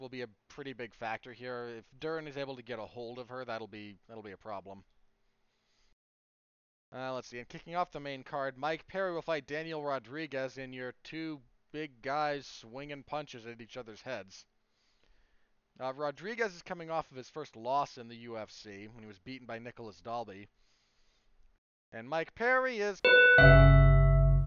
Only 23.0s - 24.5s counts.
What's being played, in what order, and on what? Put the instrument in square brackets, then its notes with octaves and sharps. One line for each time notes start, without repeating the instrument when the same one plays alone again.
[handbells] B4
[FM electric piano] G1 C#3 [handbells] E5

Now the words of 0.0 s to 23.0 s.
will be a pretty big factor here. If Dern is able to get a hold of her, that'll be that'll be a problem. Uh, let's see. And kicking off the main card, Mike Perry will fight Daniel Rodriguez in your two big guys swinging punches at each other's heads. Uh, Rodriguez is coming off of his first loss in the UFC when he was beaten by Nicholas Dalby. And Mike Perry is